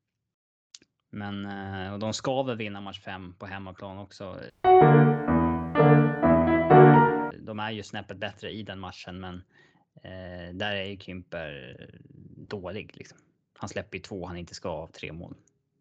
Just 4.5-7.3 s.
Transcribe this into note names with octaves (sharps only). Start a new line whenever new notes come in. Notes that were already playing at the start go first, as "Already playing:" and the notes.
F#4 F#5
D3 A#3 D4
E2
D3 A#3 D4
E2 E4 E5
E4 E5
D3 A#3 D4 F#4 F#5
A#4 A#5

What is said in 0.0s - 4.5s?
Men eh, och de ska väl vinna match 5 på hemmaplan också.